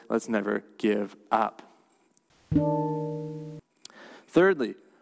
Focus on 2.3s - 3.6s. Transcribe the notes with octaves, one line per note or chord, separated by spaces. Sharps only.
D#3 D4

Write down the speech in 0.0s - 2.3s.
Let's never give up.